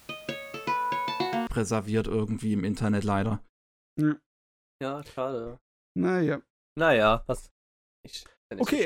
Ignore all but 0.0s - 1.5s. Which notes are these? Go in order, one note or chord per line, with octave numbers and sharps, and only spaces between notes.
D#5
C#5
A4
B4
C#5
A5
F#4
A#3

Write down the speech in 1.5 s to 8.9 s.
präserviert irgendwie im Internet leider. Ja, ja schade. Naja. Naja, was. Ich, okay,